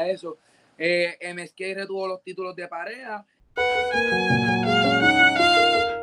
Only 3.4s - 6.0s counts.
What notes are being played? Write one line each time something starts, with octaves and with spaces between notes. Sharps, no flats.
B4 F#5
B4
A#3 G#5
F#3
A#2
F#3
G#3 F5
C#4
D#4 F#5
D#4
F4 F5
A#4
A#4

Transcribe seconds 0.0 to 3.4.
a eso. Eh, MSK retuvo los títulos de pareja